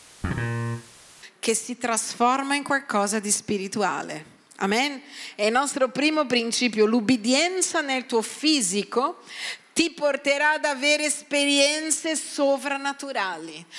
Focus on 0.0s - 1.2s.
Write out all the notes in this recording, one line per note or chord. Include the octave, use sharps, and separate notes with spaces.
F2
C3
A#2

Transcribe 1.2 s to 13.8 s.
che si trasforma in qualcosa di spirituale. Amen? È il nostro primo principio, l'ubbidienza nel tuo fisico ti porterà ad avere esperienze sovrannaturali.